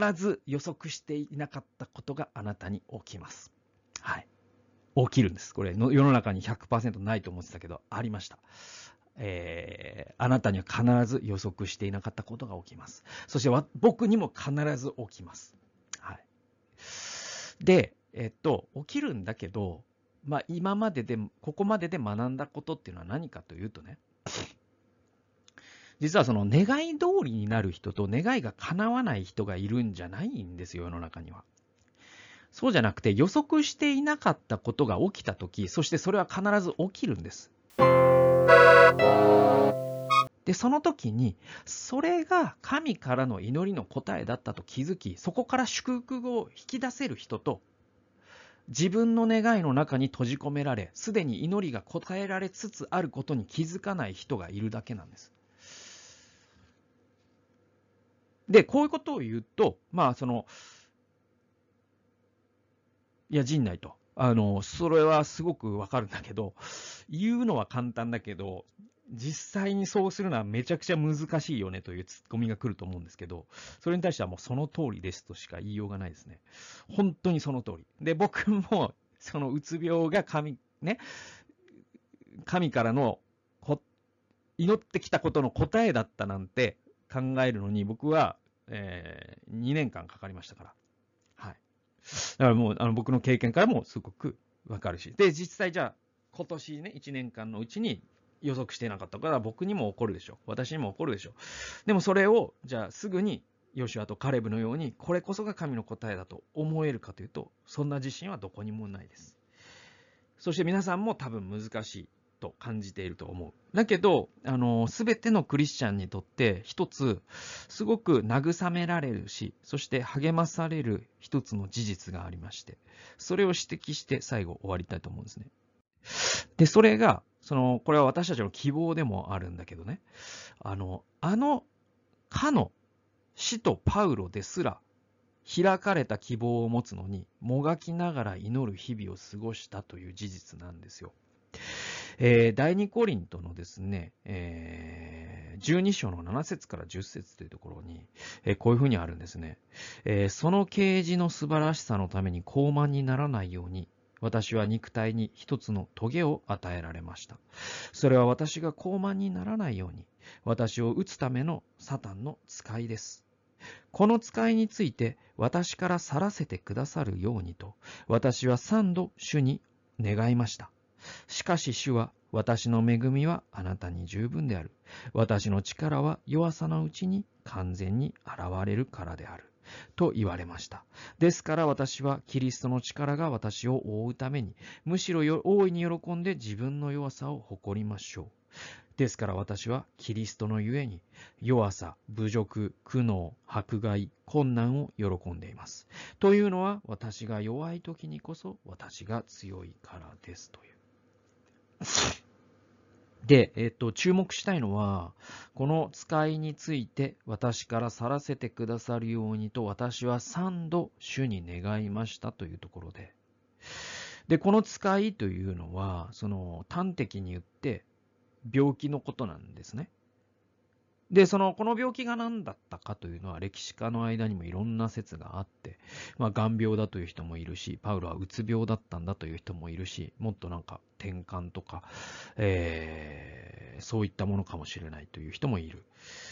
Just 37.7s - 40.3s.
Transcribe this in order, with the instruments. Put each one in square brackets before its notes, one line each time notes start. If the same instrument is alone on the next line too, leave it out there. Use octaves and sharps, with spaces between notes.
[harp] F2 C3 C6
[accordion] B4 C#5 E5
[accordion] G#2 C#3 [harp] E5
[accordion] C#6 D#6